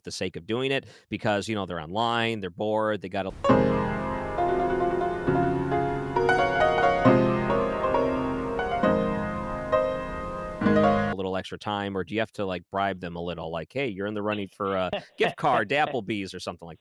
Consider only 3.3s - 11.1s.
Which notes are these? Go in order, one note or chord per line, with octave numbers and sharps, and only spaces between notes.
C#5
F2 C3 D#3 G#3 G#4 C5
F4
F#4
F4
F#4
F4
F#4
F4
F2 C#3 F#3 F#4
F4
F#4
F4 G#4
F#4 A#4
F#5
C#5 F5
F5
D#5 F#5
F#5
C#5 F5
C3 F3 G#3 C5 D#5
A#4 C#5
C5
A#4 C#5
F#5
F5
F2 D#3 G#3 C5 D#5
C5 D#5
G#2 D#3 G#3
D#5
C#5 F5